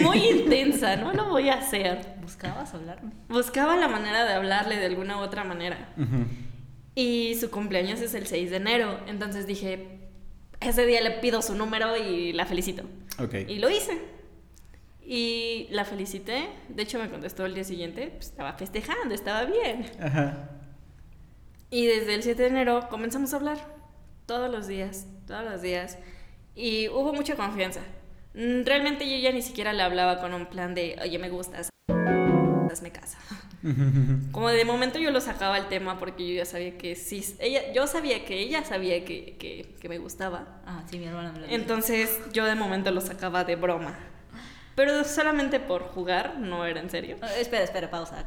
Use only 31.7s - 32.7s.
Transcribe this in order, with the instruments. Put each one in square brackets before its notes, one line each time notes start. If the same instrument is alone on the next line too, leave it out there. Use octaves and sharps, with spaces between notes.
[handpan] F3 A3 D#4 B4 C#5 D5
C#4 F#4 G#4 F#5
D#3 F#3 C4 C#4 F4 B4
C#4